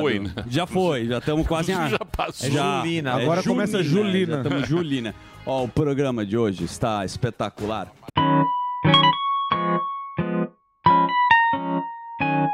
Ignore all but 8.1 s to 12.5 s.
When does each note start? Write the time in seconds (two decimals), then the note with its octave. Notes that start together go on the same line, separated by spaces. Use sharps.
8.17 D#3 F#3 C#4 B5
8.85 D#3 F#3 C#4
8.94 C#6
9.03 B5
9.13 C#6
9.51 F3 G#3 B3 C#6
10.19 F3 G#3 B3
10.86 F3 G#3 C#4 B5
11.09 B5
11.31 A#5
11.53 F3 G#3 C#4
12.20 D#3 F#3 C#4 G#5